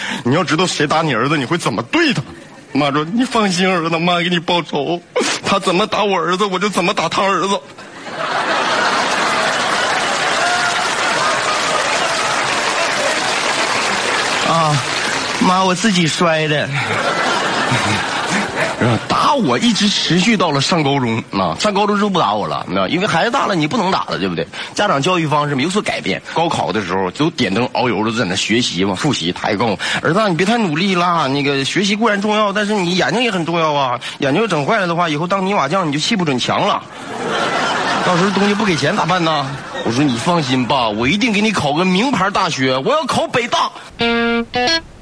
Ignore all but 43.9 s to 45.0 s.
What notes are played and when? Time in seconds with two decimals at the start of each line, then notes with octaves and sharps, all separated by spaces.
44.01 A#3
44.55 B3
44.67 E4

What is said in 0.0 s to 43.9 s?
你要知道谁打你儿子，你会怎么对他？我妈说，你放心，儿子，妈给你报仇。他怎么打我儿子，我就怎么打他儿子。啊，妈，我自己摔的。打我一直持续到了上高中啊，上高中之后不打我了，那因为孩子大了，你不能打了，对不对？家长教育方式有所改变。高考的时候就点灯熬油的在那学习嘛，复习。他还跟我儿子，你别太努力啦，那个学习固然重要，但是你眼睛也很重要啊。眼睛要整坏了的话，以后当泥瓦匠你就砌不准墙了。到时候东西不给钱咋办呢？我说你放心吧，我一定给你考个名牌大学，我要考北大。